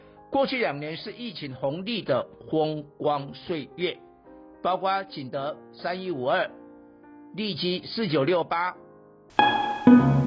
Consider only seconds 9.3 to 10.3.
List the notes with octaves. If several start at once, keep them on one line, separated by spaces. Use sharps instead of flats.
G#5
B3
C#2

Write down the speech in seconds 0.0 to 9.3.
过去两年是疫情红利的风光岁月，包括景德三一五二、利基四九六八。